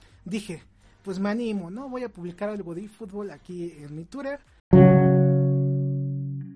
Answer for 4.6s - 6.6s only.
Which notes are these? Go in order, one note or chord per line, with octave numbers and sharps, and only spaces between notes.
C#3 F#3